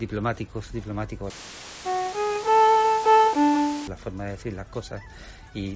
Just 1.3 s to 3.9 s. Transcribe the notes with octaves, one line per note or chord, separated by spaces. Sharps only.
F#4
G#4
A4
A4
D4